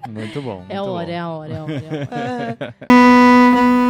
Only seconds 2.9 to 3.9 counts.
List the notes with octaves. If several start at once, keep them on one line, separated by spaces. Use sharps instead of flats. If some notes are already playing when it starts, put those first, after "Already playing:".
Already playing: B3
B3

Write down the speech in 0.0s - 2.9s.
Muito bom. É muito hora, bom. é a hora, é a hora. É a hora.